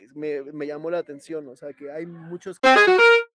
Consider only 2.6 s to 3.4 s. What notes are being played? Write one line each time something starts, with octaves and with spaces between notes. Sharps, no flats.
C4
G#4
F#4
A#4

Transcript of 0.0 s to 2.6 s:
me, me, llamó la atención, o sea, que hay muchos